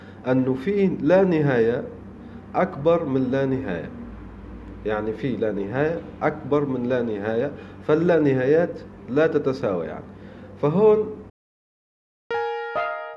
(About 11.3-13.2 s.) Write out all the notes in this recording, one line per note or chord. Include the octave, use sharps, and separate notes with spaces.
A#4 G#5
D#5 F5